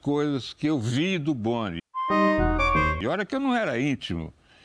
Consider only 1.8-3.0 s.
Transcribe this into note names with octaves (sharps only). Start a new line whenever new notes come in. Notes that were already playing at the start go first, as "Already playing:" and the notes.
C6
G3 D#4 D#5
E1 F#4
C#5 C#6 D6
D#2 C5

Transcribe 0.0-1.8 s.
coisas que eu vi do Boni.